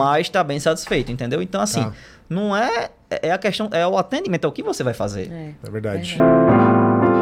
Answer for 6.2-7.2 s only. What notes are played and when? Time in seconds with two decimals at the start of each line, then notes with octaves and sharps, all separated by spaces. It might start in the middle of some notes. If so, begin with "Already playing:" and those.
Already playing: C3 E3 A3 C4 F4
6.47 A2 G3 B3 F4
7.01 G3 C4 F4 A4